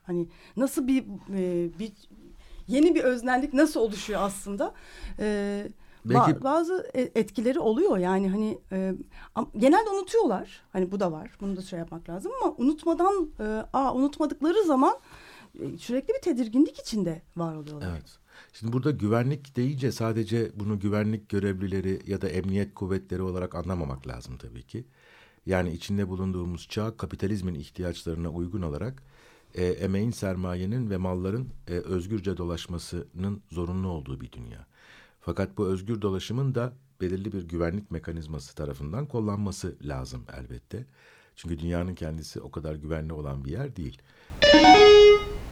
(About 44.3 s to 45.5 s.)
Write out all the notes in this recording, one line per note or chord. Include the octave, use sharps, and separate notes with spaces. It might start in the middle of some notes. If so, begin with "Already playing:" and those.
D5
D#4
F#5
G#4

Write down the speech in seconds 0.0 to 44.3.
Hani nasıl bir e, bir yeni bir öznellik nasıl oluşuyor aslında? E, Belki- ba- bazı e- etkileri oluyor. Yani hani e, genelde unutuyorlar. Hani bu da var. Bunu da şey yapmak lazım ama unutmadan e, aa unutmadıkları zaman sürekli bir tedirginlik içinde var oluyorlar. Evet. Şimdi burada güvenlik deyince sadece bunu güvenlik görevlileri ya da emniyet kuvvetleri olarak anlamamak lazım tabii ki. Yani içinde bulunduğumuz çağ kapitalizmin ihtiyaçlarına uygun olarak e, emeğin, sermayenin ve malların e, özgürce dolaşmasının zorunlu olduğu bir dünya. Fakat bu özgür dolaşımın da belirli bir güvenlik mekanizması tarafından kullanması lazım elbette. Çünkü dünyanın kendisi o kadar güvenli olan bir yer değil.